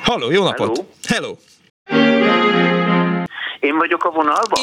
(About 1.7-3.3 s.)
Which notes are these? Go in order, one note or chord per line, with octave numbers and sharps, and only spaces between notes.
D#3 A#3 C#4 G4
F3 G#3 C4 G#4
F3 C4
F3 G#3 C4